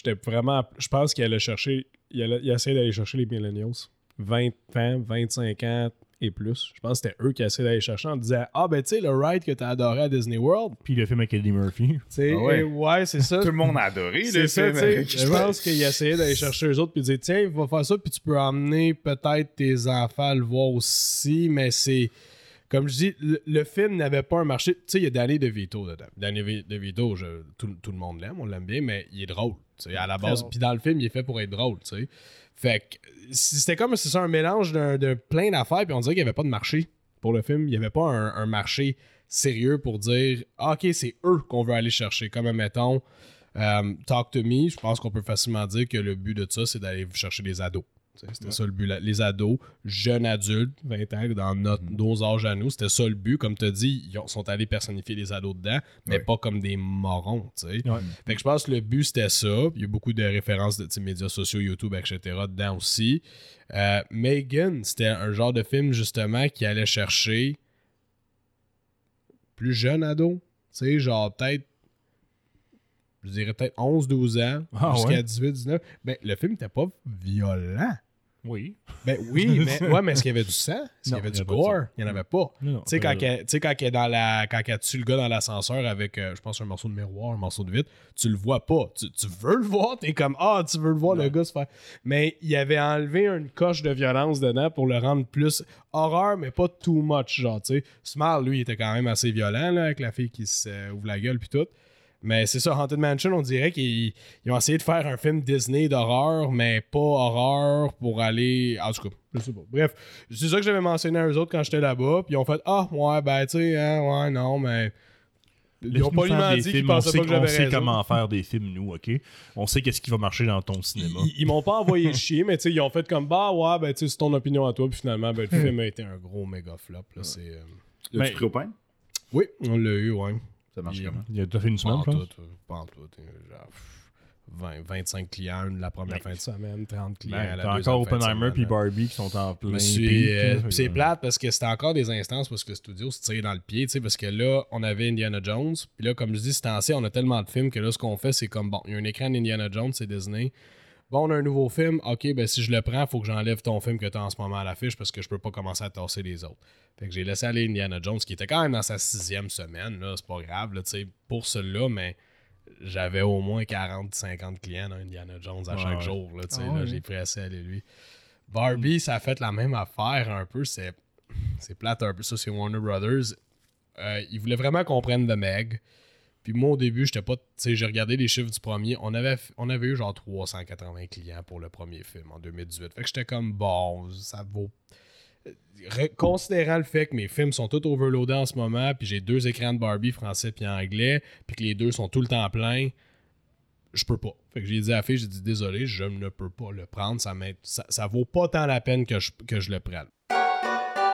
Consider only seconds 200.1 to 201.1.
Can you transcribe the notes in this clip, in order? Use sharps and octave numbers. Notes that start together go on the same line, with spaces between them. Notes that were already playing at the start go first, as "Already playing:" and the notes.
G4 A#4 C#5 F#5
F#4 B4 D5
G4 B4 D5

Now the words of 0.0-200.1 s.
C'était vraiment. Je pense qu'il allait chercher. Il, allait, il d'aller chercher les millennials. 20 ans, 25 ans et plus. Je pense que c'était eux qui essayaient d'aller chercher en disant Ah, ben tu sais, le ride que t'as adoré à Disney World. Puis le film avec Eddie Murphy. Tu sais, Ah ouais. c'est ça. Tout le monde a adoré, C'est le ça, film. tu sais. avec- Je pense qu'il essayait d'aller chercher eux autres puis dire tiens, va faire ça, puis tu peux emmener peut-être tes enfants à le voir aussi, mais c'est. Comme je dis, le, le film n'avait pas un marché. Tu sais, il y a Danny DeVito dedans. Danny Vi- DeVito, je- tout, tout le monde l'aime, on l'aime bien, mais il est drôle. à la base. Puis dans le film, il est fait pour être drôle, sais. Fait que c'était comme c'est ça, un mélange de plein d'affaires, puis on dirait qu'il n'y avait pas de marché pour le film. Il n'y avait pas un, un marché sérieux pour dire Ah, ok, c'est eux qu'on veut aller chercher. Comme mettons, euh, Talk to Me, je pense qu'on peut facilement dire que le but de ça, c'est d'aller chercher des ados. C'était ça le but. Les ados, jeunes adultes, 20 ans, dans notre, nos âges à nous, c'était ça le but. Comme tu as dit, ils ont- sont allés personnifier les ados dedans, mais Ouais. pas comme des morons. Ouais. Fait que je pense que le but, c'était ça. Il y a beaucoup de références de médias sociaux, YouTube, etc. dedans aussi. Euh, Megan, c'était un genre de film, justement, qui allait chercher plus jeune ado. Tu sais, genre peut-être, je dirais peut-être 11-12 ans, Ah jusqu'à ouais? 18-19. Ben, le film n'était pas violent. Oui. Ben oui, mais, ouais, mais est-ce qu'il y avait du sang? Est-ce qu'il y avait du gore? Il n'y en avait pas. Tu sais, quand, tu sais, quand elle est dans la. Quand elle tue le gars dans l'ascenseur avec, euh, je pense, un morceau de miroir, un morceau de vitre, tu le vois pas. Tu, tu veux le voir, t'es comme, ah, tu veux le voir, le gars se faire. Mais il avait enlevé une coche de violence dedans pour le rendre plus horreur, mais pas too much, genre, tu sais. Smile, lui, il était quand même assez violent, là, avec la fille qui se euh, ouvre la gueule, puis tout. Mais c'est ça, Haunted Mansion, on dirait qu'ils ils ont essayé de faire un film Disney d'horreur, mais pas horreur pour aller. En tout cas, je sais pas. Bref, c'est ça que j'avais mentionné à eux autres quand j'étais là-bas. Puis ils ont fait Ah, ouais, ben, tu sais, hein, ouais, non, mais. Ils ont pas lui dit qu'ils pensaient on sait, pas que on j'avais sait raison. comment faire des films, nous, OK? On sait qu'est-ce qui va marcher dans ton cinéma. Ils, ils m'ont pas envoyé chier, mais tu sais, ils ont fait comme Bah, ouais, ben, tu sais, c'est ton opinion à toi. Puis finalement, ben, le film a été un gros méga flop. Là, c'est, euh, L'as-tu Ben- pris au pain? Oui, on l'a eu, ouais. Ça marche Puis, comment? Il a déjà fait une Pas semaine, en je pense. tout, euh, pas en tout. euh, Genre, pff, 20, 25 clients la première Ben, fin de semaine, 30 clients Ben, T'as encore Oppenheimer puis. Barbie qui sont en plein euh, c'est plate parce que c'était encore des instances parce que le studio se tirait dans le pied, tu sais, parce que là, on avait Indiana Jones, puis là, comme je dis, c'est ancien, on a tellement de films que là, ce qu'on fait, c'est comme, bon, il y a un écran d'Indiana Jones, c'est Disney. Bon, on a un nouveau film, ok, ben si je le prends, faut que j'enlève ton film que t'as en ce moment à l'affiche parce que je peux pas commencer à tasser les autres. Fait que j'ai laissé aller Indiana Jones, qui était quand même dans sa sixième semaine, là, c'est pas grave, là, pour celui-là, mais j'avais au moins 40-50 clients dans Indiana Jones à Ouais, chaque ouais. jour, là, Ah là, j'ai pris assez aller lui. Barbie, ça a fait la même affaire un peu. C'est, c'est plate un peu. Ça, c'est Warner Brothers. Euh, ils voulaient vraiment qu'on prenne de Meg. Puis moi, au début, j'étais pas. Tu sais, j'ai regardé les chiffres du premier. On avait, on avait eu genre 380 clients pour le premier film en 2018. Fait que j'étais comme, bon, ça vaut. Considérant le fait que mes films sont tous overloadés en ce moment, puis j'ai deux écrans de Barbie français puis anglais, puis que les deux sont tout le temps pleins, je peux pas. Fait que j'ai dit à la j'ai dit désolé, je ne peux pas le prendre, ça, ça, ça vaut pas tant la peine que je le prenne.